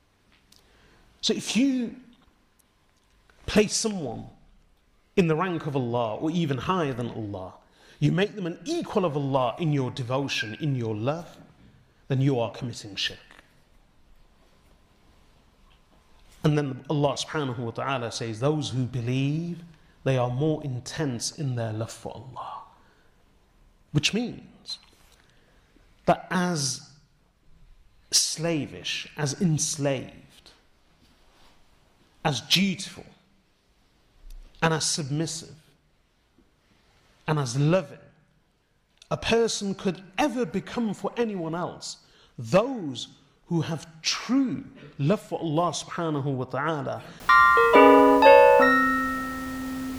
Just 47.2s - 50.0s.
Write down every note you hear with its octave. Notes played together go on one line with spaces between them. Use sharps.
C6 D6 F6 A#6
A#4
C#4 G#4 B4 D5 D#5 B5
B4 C#5 D#5 A5
C4 E6 A#6